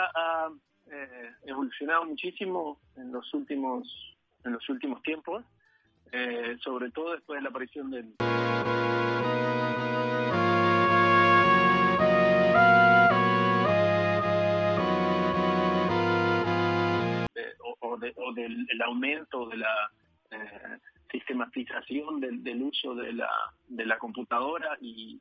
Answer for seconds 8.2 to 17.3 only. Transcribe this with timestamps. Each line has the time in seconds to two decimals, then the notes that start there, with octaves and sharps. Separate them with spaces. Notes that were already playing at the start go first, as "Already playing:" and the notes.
Already playing: A#2 G#3 C#4 F4 B4
8.65 A#2 G#3 C#4 F4 B4
9.20 B2 A#3 D#4 B4
9.76 B2 A#3 D#4
10.31 G#2 F3 A#3 F4 C#5
10.87 G#2 F3 A#3 F4
11.43 F2 C#3 F#3 A#3
11.98 F2 C#3 F#3 A#3 D#5
12.55 A#2 F#3 B3 F5
13.10 A#2 F#3 B3 C#5
13.65 G#2 F3 G#3 D#5
14.21 G#2 F3 G#3 D#5
14.77 F2 D#3 F#3 B3 C#5
15.33 F2 D#3 F#3 B3
15.88 G#2 F3 B3 F4 A#4
16.44 G#2 F3 B3 F4 G#4
17.00 A#2 F3 G#3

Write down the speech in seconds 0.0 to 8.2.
ha, eh, evolucionado muchísimo en los últimos en los últimos tiempos eh, sobre todo después de la aparición del,